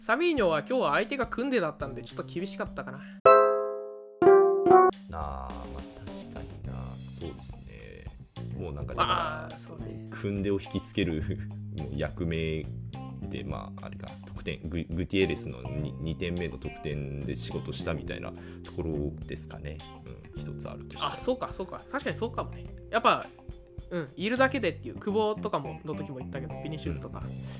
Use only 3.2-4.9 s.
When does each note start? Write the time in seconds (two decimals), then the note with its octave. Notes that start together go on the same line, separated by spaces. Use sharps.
3.25 G#4 C5 E5 E6
4.22 F4 G4
4.66 F4 F#4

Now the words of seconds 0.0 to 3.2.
サビーニョは今日は相手が組んでだったんでちょっと厳しかったかな。